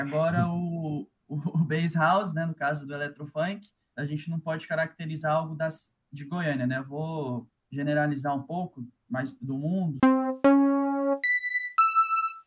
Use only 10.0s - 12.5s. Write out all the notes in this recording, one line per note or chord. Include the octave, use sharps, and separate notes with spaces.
C4
C#4
B6
E6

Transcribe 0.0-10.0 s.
agora o, o, o bass house, né, no caso do electrofunk, a gente não pode caracterizar algo das, de Goiânia, né? Eu vou generalizar um pouco, mais do mundo,